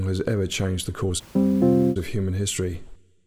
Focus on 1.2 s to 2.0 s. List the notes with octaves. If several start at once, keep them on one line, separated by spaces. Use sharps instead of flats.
F2 G3 C4
C3 C4 F4